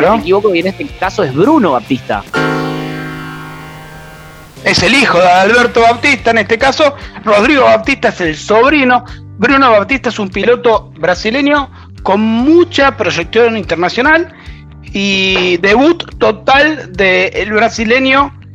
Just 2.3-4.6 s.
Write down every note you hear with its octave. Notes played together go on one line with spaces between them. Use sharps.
D#3 C4 F#4 A4 F6